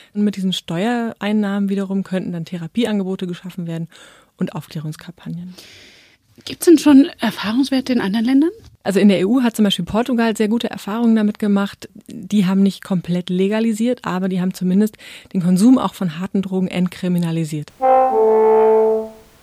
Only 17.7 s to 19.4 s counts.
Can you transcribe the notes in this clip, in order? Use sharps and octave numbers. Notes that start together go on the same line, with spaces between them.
C4
A3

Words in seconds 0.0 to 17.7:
Und mit diesen Steuereinnahmen wiederum könnten dann Therapieangebote geschaffen werden und Aufklärungskampagnen. Gibt es denn schon Erfahrungswerte in anderen Ländern? Also in der EU hat zum Beispiel Portugal sehr gute Erfahrungen damit gemacht. Die haben nicht komplett legalisiert, aber die haben zumindest den Konsum auch von harten Drogen entkriminalisiert.